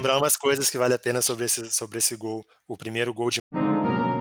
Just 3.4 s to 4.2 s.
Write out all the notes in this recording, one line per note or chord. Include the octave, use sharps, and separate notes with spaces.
D3 F3 G#3 C4 D#4
B2 F#3 A#3 C#4 A#4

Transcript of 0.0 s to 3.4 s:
lembrar né? umas coisas que vale a pena sobre esse, sobre esse gol, o primeiro gol de